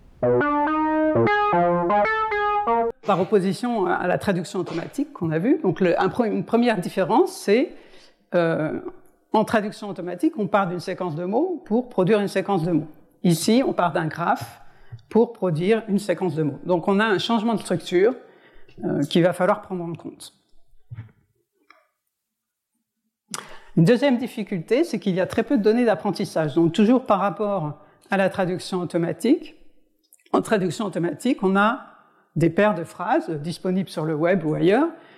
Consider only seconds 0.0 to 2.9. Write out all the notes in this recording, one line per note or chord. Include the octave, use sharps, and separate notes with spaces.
B2
D4
D#4
A#2
G#4
F3
G#3
A4
G#4
A#3